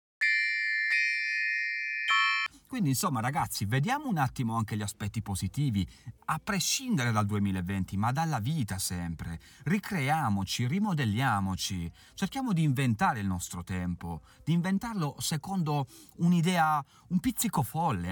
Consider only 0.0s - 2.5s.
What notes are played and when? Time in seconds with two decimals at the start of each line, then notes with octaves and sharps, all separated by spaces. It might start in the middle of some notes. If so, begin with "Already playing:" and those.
0.21 A6 A#6 C7 D7
0.91 A#6 C7 D7 D#7
2.08 C#6 E6 A6 D7 G7